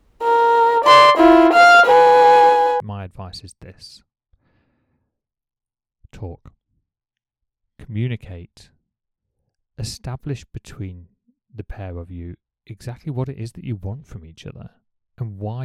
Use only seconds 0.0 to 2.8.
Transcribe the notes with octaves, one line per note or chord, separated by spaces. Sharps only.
A#4
D5 C6
E4 F4
F5 F6
B4 G#5